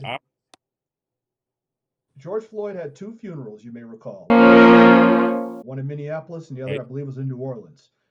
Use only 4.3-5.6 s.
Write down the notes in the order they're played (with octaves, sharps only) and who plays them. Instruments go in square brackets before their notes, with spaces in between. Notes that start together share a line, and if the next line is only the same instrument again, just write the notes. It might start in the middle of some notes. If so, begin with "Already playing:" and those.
Already playing: [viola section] F3 A#3 C#4
A#4